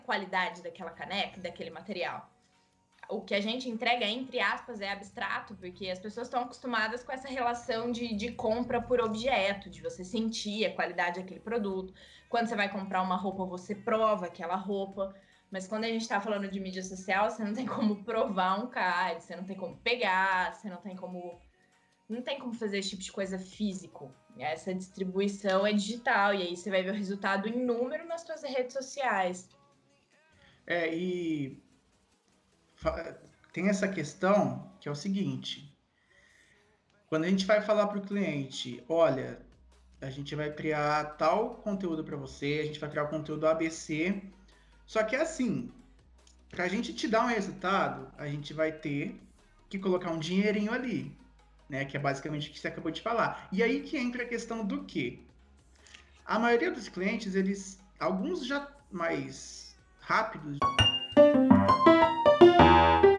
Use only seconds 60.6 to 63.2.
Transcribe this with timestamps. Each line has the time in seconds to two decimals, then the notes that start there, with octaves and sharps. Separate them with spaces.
60.62 C#6
60.79 F7
61.17 D4
61.34 C4
61.51 G2
61.69 C6
61.86 E4
62.02 A#5
62.26 D5
62.41 F4
62.59 E2
63.03 G4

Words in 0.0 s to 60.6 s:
qualidade daquela caneca, daquele material. O que a gente entrega, entre aspas, é abstrato, porque as pessoas estão acostumadas com essa relação de, de compra por objeto, de você sentir a qualidade daquele produto. Quando você vai comprar uma roupa, você prova aquela roupa. Mas quando a gente está falando de mídia social, você não tem como provar um card, você não tem como pegar, você não tem como não tem como fazer esse tipo de coisa físico. Essa distribuição é digital e aí você vai ver o resultado em número nas suas redes sociais. É, e tem essa questão que é o seguinte: quando a gente vai falar para o cliente, olha, a gente vai criar tal conteúdo para você, a gente vai criar o conteúdo ABC, só que é assim, para a gente te dar um resultado, a gente vai ter que colocar um dinheirinho ali né? Que é basicamente o que você acabou de falar. E aí que entra a questão do que a maioria dos clientes, eles, alguns já mais rápidos